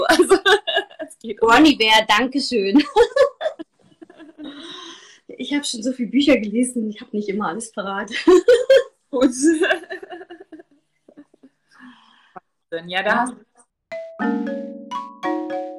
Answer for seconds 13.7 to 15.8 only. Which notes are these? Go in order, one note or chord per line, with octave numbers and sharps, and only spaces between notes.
E5
G#3 A#3 C#4 D4 A#4
C#5
B5 C#6
D#4 F4 C#5 F#5 C#6
C#5 F#5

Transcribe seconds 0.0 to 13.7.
Also, es geht um. Ronny Bär, Dankeschön. ich habe schon so viele Bücher gelesen, ich habe nicht immer alles parat. Gut. Ja, da hast du